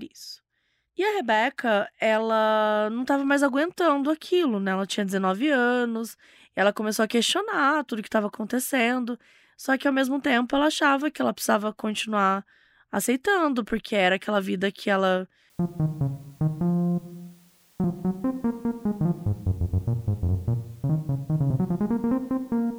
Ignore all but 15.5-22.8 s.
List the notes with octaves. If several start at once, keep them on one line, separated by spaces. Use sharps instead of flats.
F3
D#3
C#3
D#3
F3
F#3
F3
F#3
C4
A#3
A#3
G#3
D#3
F3
G#2
F#2
F2
F#2
A#2
G#2
F2
F#2
A#2
C#3
D#3
C#3
D#3
C#3
C3
F#3
F3
G#3
A#3
A#3
C4
C4
A#3